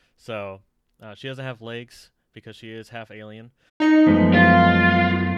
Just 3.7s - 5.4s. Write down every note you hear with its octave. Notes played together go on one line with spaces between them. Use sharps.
D#4 D#5 C#7
F#2 F3 G#3 A3 B3
F4